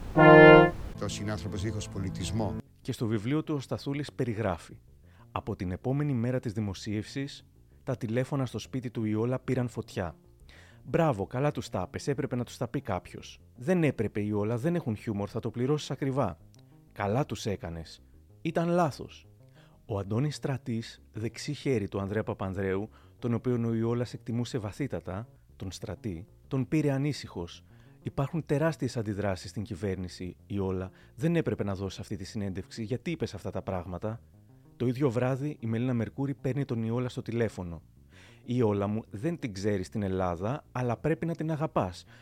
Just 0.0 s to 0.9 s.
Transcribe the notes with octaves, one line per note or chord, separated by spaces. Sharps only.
D#3 F3 F4